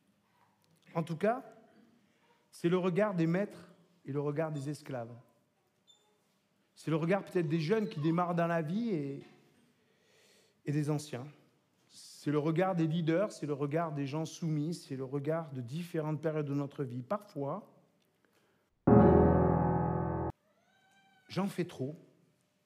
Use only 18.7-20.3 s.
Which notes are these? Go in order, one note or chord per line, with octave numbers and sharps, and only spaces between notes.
E1 E2 C#3 F#3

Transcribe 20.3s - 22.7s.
j'en fais trop